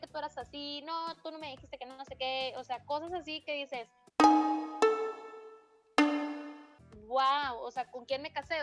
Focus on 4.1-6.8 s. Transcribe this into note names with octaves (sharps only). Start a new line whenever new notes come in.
D#4 G#5
A4
D4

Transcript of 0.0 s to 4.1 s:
que tú eras así, no, tú no me dijiste que no, no sé qué, o sea, cosas así que dices,